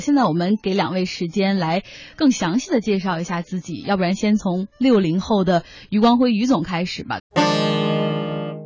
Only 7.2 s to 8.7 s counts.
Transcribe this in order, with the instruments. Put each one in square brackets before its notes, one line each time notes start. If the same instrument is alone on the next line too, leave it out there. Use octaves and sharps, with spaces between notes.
[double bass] D#3 G#3 [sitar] F3 D4